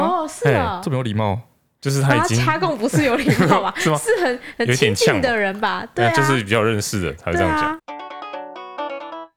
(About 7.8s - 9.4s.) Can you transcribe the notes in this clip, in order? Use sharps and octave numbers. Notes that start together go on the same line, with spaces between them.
D3 D4
F#4
D3 F#4
G#4
F#3 D4
B3 F#4
E3 D4
C#4
E3 D4
E4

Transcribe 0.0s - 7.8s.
哦，是啊，这么有礼貌。就是他已经掐供不是有礼貌吧？是吗？是很很亲近的人吧？对啊，就是比较认识的才会这样讲。